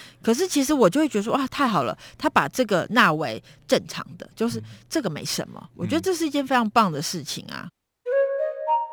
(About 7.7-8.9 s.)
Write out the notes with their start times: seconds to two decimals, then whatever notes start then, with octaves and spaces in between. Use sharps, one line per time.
8.05 B4
8.11 C#5
8.38 D#5
8.66 A#5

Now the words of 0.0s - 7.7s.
可是其实我就会觉得说哇，太好了，他把这个纳为正常的，就是这个没什么。嗯、我觉得这是一件非常棒的事情啊。